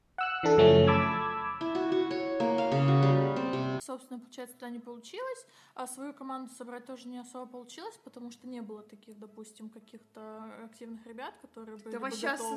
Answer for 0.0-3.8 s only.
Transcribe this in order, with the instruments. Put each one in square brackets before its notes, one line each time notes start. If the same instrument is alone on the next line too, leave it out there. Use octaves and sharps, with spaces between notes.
[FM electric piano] F#5 E6 F#6
E3 D4 A4
F#2 C#3 F3 F#3 A3 C#4
A5 B5 D6 E6 G#6
[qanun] E4
F#4
F#4
C#5
A#3
F5
C#3
F#4
G3
C4
C3